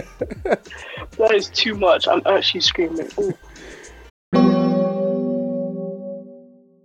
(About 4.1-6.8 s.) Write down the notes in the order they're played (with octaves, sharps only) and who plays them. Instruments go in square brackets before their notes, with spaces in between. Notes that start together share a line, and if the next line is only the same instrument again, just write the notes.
[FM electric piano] F3 G3 B3 G4 C#5